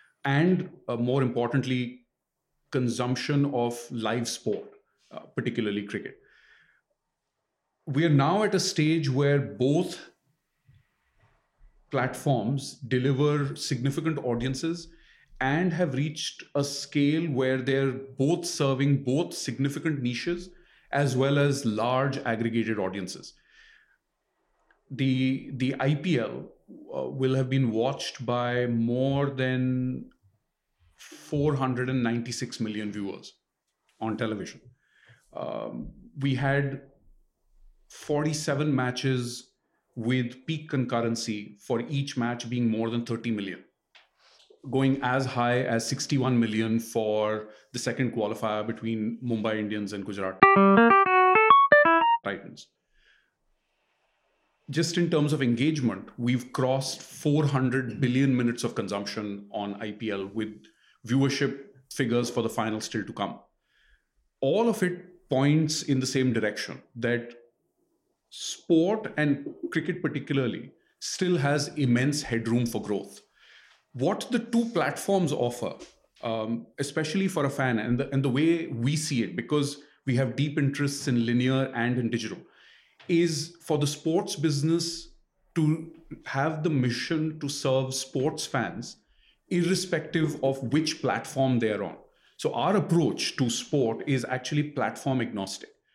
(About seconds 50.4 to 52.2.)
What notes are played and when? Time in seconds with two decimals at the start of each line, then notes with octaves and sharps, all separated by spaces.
50.43 G4
50.56 G3
50.77 A#3
50.90 G4
51.06 F#4
51.35 A4
51.50 C#6
51.72 D5
51.85 E4
52.01 A#5